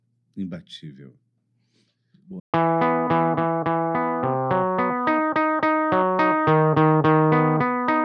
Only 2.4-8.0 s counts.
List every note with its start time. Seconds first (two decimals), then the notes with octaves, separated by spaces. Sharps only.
2.54 E3
2.81 B3
3.10 E3
3.37 E3
3.66 E3
3.95 B3
4.23 C3
4.51 F#3
4.78 B3
5.07 D#4
5.36 D#4
5.63 D#4
5.92 F#3
6.19 D#4
6.47 D#3
6.76 D#3
7.04 D#3
7.32 B3
7.60 B3
7.88 D#4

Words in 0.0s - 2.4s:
imbatível. Boa.